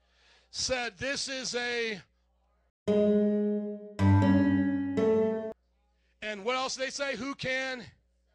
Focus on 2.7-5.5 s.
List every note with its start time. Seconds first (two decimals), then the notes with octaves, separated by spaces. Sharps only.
2.88 G#3
3.99 G2
4.22 C#4
4.97 A3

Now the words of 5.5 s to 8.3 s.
And what else they say? Who can?